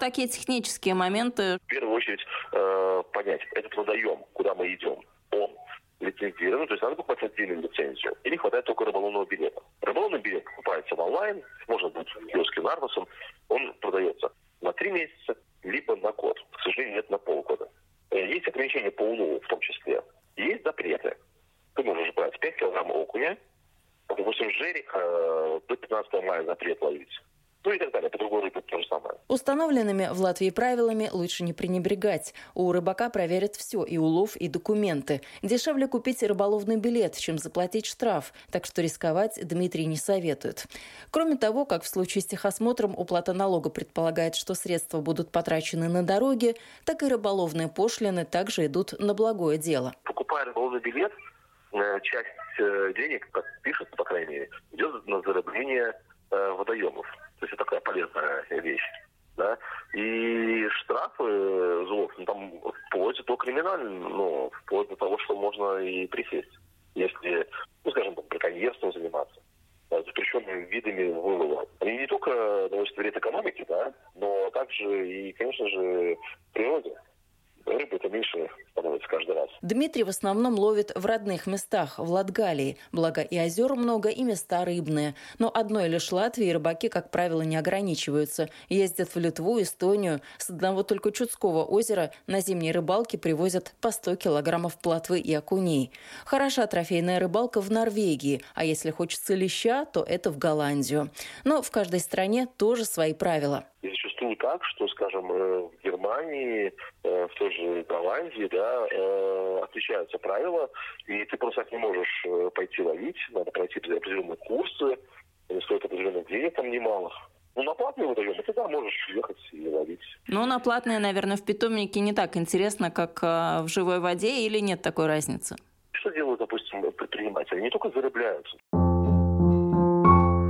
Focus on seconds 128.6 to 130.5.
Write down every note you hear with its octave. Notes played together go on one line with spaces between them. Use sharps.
F2
F2
F3
F3
F2 C#6